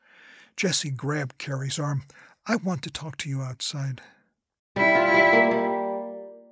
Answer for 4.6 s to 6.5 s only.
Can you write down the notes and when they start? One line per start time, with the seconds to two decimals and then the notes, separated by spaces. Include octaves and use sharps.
4.76 G3 E4
4.95 F4
5.05 E4
5.14 G3
5.33 A#3
5.51 G3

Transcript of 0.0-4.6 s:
Jessie grabbed Carrie's arm. I want to talk to you outside.